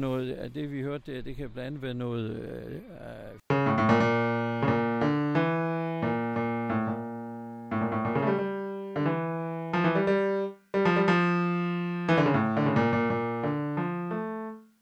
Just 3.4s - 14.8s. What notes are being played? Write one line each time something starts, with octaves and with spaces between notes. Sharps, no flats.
C#3
A2
A2
A#2
A#2
C#3
A#2
D3
E3
A#2
A#2
A2
A#2
A2
A#2
A2
A#2
C#3
A3
G3
G3
D3
E3
F3
E3
G3
G3
G3
F3
G3
F3
E3
D3
C#3
A2
D3
C#3
A#2
A#2
A#2
D3
F3
A3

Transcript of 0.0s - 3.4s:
noget af det, vi hørte der. Det kan blandt andet være noget øh,